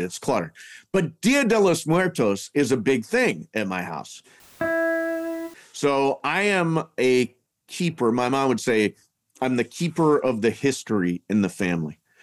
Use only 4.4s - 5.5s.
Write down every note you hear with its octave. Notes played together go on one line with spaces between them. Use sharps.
E4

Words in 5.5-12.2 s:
So I am a keeper. My mom would say, I'm the keeper of the history in the family.